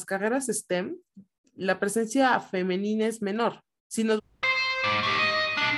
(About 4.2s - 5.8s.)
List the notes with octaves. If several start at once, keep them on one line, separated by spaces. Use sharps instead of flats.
C5
G#2
A3 G4
D#5
B1 D4